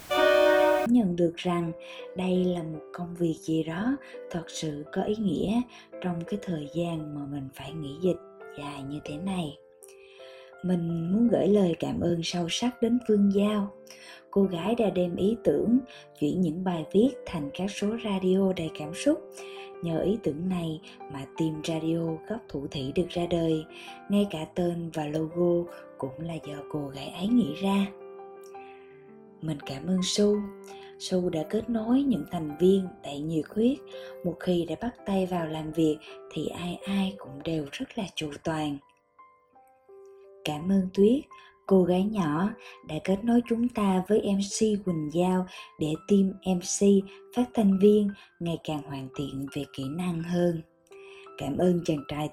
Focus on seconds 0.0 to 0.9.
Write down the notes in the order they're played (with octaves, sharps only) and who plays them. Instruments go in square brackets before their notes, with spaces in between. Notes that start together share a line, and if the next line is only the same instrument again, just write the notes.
[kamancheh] D#4 F#4 [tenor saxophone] D5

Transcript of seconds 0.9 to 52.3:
nhận được rằng đây là một công việc gì đó thật sự có ý nghĩa trong cái thời gian mà mình phải nghỉ dịch dài như thế này. Mình muốn gửi lời cảm ơn sâu sắc đến phương giao. Cô gái đã đem ý tưởng, chuyển những bài viết thành các số radio đầy cảm xúc. Nhờ ý tưởng này mà team radio góc thủ thị được ra đời. Ngay cả tên và logo cũng là do cô gái ấy nghĩ ra mình cảm ơn Su. Su đã kết nối những thành viên tại nhiệt huyết. Một khi đã bắt tay vào làm việc thì ai ai cũng đều rất là chủ toàn. Cảm ơn Tuyết, cô gái nhỏ đã kết nối chúng ta với MC Quỳnh Giao để team MC phát thanh viên ngày càng hoàn thiện về kỹ năng hơn. Cảm ơn chàng trai